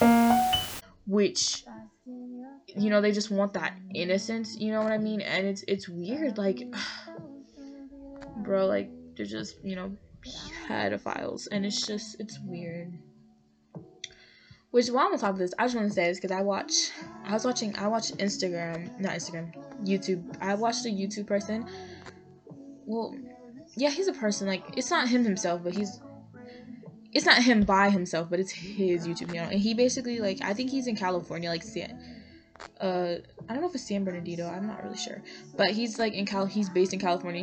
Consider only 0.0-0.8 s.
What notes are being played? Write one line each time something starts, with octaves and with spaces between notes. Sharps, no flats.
A#3
F#5
F#7